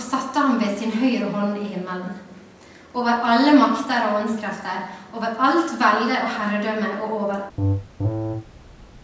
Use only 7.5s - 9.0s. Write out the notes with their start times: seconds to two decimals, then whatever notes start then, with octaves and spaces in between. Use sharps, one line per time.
7.58 G2
8.00 G2
8.05 A2